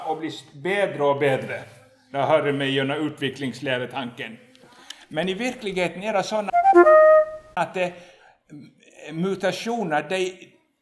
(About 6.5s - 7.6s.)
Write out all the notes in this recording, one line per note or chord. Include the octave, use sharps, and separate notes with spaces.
F5
G5
F4
D#5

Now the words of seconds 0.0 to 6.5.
og bli bedre og bedre. Det hører vi gjennom utviklingslæretanken. Men i virkeligheten er det sånn